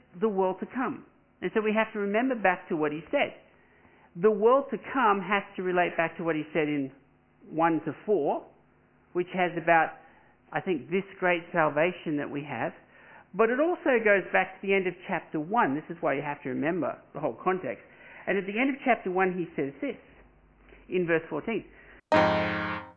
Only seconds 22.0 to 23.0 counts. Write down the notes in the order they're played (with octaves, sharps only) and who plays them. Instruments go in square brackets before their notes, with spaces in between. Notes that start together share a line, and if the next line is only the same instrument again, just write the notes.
[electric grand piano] F2 G#2 D#5 [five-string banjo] C4 D#4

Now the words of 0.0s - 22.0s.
the world to come. And so we have to remember back to what he said. The world to come has to relate back to what he said in 1 to 4, which has about, I think, this great salvation that we have. But it also goes back to the end of chapter 1. This is why you have to remember the whole context. And at the end of chapter 1, he says this in verse 14